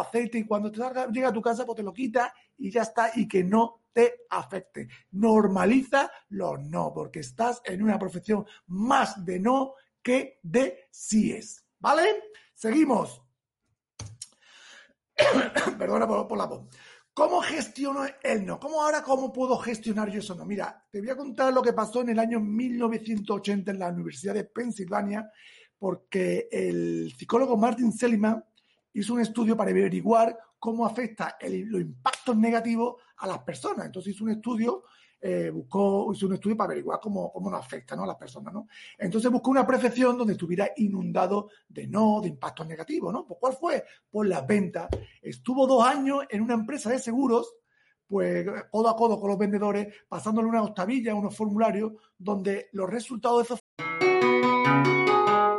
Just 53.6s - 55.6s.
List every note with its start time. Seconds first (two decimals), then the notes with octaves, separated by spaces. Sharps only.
53.79 E3
54.01 F#4
54.21 B3
54.43 B3
54.65 C#3
54.85 F#4
55.07 G#4
55.27 G#3